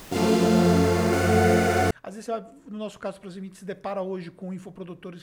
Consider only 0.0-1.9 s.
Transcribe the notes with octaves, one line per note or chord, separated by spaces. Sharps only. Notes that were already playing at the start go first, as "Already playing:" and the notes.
F#2 F3 A3 F5
F#5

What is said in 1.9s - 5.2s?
Às vezes, vai, no nosso caso, por exemplo, a gente se depara hoje com infoprodutores